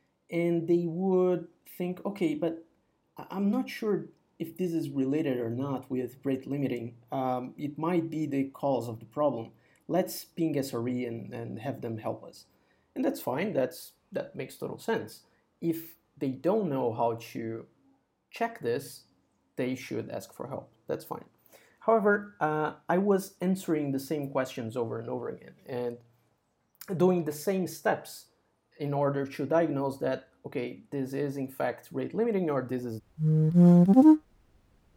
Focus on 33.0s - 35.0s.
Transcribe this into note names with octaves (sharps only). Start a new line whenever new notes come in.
D#3
F3
G3
C4
D#4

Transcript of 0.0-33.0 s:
and they would think, okay, but I'm not sure if this is related or not with rate limiting, um, it might be the cause of the problem. Let's ping SRE and, and have them help us. And that's fine, that's, that makes total sense. If they don't know how to check this, they should ask for help. That's fine. However, uh, I was answering the same questions over and over again and doing the same steps in order to diagnose that, okay, this is in fact rate limiting or this is